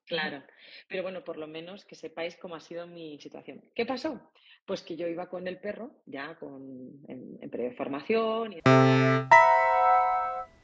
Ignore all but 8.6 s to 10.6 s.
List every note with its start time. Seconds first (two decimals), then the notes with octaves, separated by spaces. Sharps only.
8.66 C3 A4 E5
9.32 C5 E5 F#5 A#5 B5 E6 B6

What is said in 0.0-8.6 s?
Claro, pero bueno, por lo menos que sepáis cómo ha sido mi situación. ¿Qué pasó? Pues que yo iba con el perro, ya con, en, en periodo de formación, y